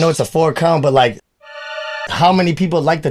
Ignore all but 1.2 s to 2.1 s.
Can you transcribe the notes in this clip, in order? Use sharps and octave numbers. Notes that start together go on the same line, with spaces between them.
D5 D#5 A5 F6 F#6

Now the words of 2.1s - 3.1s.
how many people like the